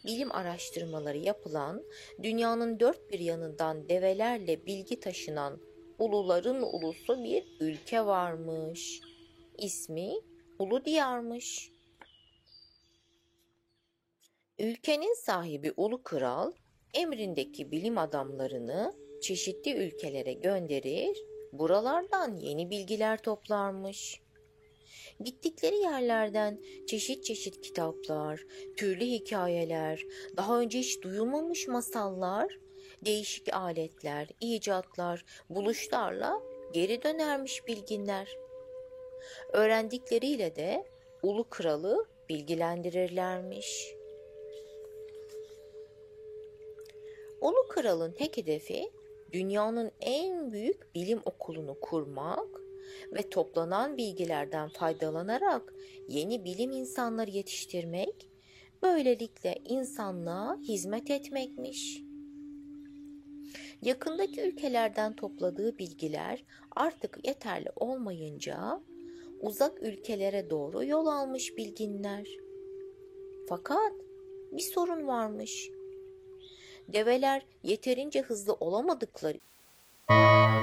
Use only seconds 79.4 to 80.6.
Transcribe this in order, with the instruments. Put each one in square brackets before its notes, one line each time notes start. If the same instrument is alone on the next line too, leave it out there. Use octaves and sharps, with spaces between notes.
[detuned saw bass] A2 [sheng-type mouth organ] D#5 B5 C#6